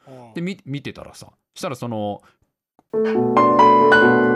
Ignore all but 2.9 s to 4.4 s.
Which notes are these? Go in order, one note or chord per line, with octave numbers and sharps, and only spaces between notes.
A3
B2
D4 C6
A3 B5
A3
F#6
B2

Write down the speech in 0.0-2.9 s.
うんで、み見てたらさ、したらその、う